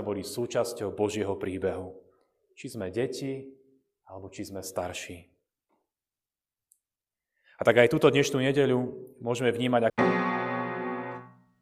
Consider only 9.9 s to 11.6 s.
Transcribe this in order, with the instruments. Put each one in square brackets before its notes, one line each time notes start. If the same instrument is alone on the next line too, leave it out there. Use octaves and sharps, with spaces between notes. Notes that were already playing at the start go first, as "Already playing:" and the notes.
[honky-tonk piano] B2 F3 F#3 G#3 B3 C4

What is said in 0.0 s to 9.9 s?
boli súčasťou Božieho príbehu. Či sme deti, alebo či sme starší. A tak aj túto dnešnú nedeľu môžeme vnímať